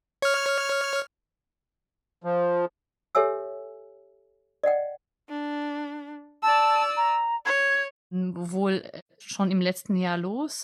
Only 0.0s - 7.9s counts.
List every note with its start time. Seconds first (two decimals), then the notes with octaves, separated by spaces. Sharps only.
0.22 C#5 F6
2.24 F3
3.15 G4 A4 C#5 E5 G#5 E6
4.64 D5 D#5 F#5 G5
5.29 D4
6.43 D5 A5 E6
6.97 A#5
7.46 C#5 G#6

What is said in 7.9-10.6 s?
wohl schon im letzten Jahr los.